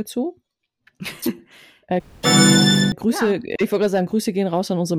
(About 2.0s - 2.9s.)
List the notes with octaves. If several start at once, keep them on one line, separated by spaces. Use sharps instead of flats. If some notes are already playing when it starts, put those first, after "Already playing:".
C#2 B2 D3 E3 G3 F#5 A6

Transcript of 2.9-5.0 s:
Grüße, ja. ich wollte sagen, Grüße gehen raus an unsere